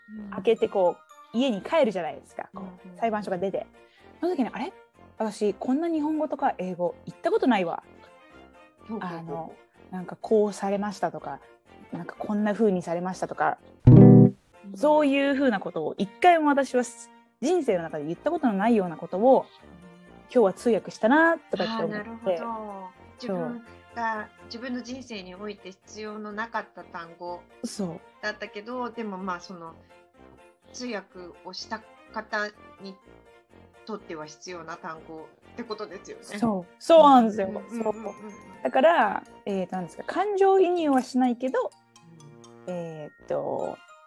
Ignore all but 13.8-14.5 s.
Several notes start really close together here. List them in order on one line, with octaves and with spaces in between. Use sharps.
B2 D#3 G3 B3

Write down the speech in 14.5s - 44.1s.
そういう風なことを一回も私は人生の中で言ったことのないようなことを今日は通訳したなとかって思って。なるほど。自分が自分の人生において必要のなかった単語そう。だったけどでもまあその通訳をした方にとっては必要な単語ってことですよね。そう。そうなんですよ、うんうんそううんうん。だから、えーとなんですか感情移入はしないけどえーっと